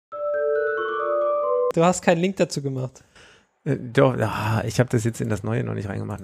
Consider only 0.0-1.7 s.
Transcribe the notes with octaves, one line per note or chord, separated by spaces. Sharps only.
D5 E6
A4 G6
A#4 F#6
E6
F4 C#6
D6
D5 D#6
A#4 D6
B4 C6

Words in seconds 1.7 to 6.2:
Du hast keinen Link dazu gemacht. Äh, doch, ah, ich habe das jetzt in das Neue noch nicht reingemacht.